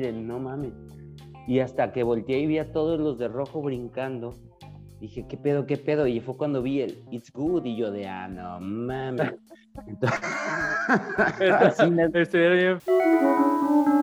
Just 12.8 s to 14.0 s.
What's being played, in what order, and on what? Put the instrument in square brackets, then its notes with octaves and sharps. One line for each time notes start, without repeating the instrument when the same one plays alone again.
[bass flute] F#4 [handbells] E5
[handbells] F#5
[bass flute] E4
[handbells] G#4
[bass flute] C#4 [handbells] E4
[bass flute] C#4 [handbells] D4
[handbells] C#4 [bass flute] D4
[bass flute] C#4 [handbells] D4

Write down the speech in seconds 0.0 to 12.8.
de no mames. Y hasta que volteé y vi a todos los de rojo brincando, dije, ¿qué pedo, qué pedo? Y fue cuando vi el It's Good y yo de, ah, no mames. Entonces, Estuviera bien